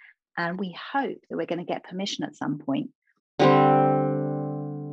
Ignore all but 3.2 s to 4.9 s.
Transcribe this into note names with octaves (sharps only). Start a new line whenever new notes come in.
D3 G3 C4